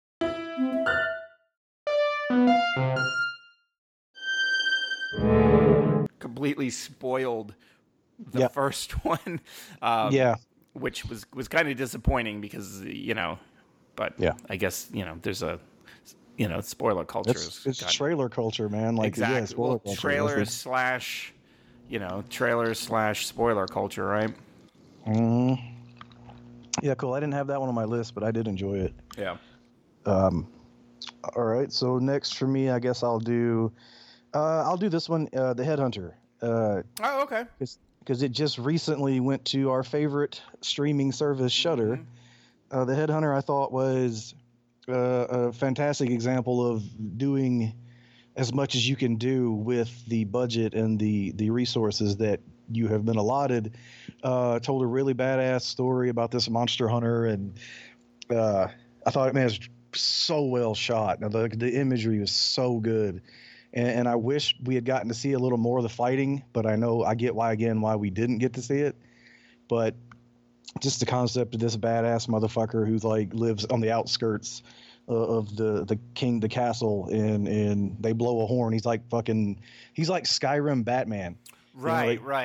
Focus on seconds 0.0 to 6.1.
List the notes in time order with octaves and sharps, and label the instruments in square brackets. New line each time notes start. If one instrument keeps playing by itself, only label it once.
[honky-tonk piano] E4
[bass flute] C4
E5
[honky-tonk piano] F6 F#6 A6
[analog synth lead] D5
B3
F5
C3
F6
[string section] G6
D2 A#2 D3 E3 G#3 A3